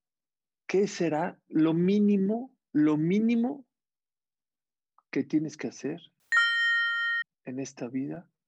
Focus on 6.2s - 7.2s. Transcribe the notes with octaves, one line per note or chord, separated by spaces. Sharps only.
F6 A#6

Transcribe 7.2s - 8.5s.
en esta vida